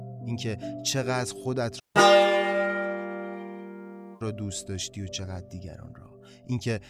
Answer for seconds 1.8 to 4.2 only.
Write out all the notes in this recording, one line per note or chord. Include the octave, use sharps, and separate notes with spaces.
G3 A#3 F4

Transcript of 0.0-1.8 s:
اینکه چقدر خودت